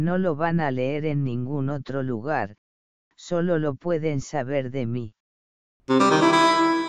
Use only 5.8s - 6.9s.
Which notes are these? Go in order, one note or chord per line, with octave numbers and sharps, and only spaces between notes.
C3
G3
D#3
E4
E4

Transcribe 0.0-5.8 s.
no lo van a leer en ningún otro lugar, solo lo pueden saber de mí.